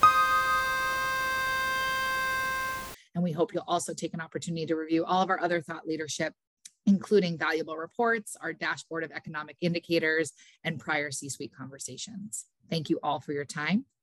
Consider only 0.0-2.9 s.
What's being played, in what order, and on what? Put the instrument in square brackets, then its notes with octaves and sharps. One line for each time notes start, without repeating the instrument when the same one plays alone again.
[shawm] C5 [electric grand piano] D#6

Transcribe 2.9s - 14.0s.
And we hope you'll also take an opportunity to review all of our other thought leadership, including valuable reports, our dashboard of economic indicators, and prior C suite conversations. Thank you all for your time